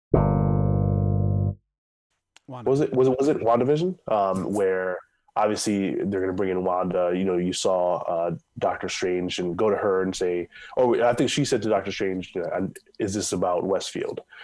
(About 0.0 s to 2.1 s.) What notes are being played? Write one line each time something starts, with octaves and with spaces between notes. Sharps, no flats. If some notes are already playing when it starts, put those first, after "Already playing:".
G1 A#2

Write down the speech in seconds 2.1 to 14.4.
Wanda. was it was it was it WandaVision? Um, where obviously they're going to bring in Wanda. You know, you saw uh, Doctor Strange and go to her and say, "Oh, I think she said to Doctor Strange, is this about Westfield?"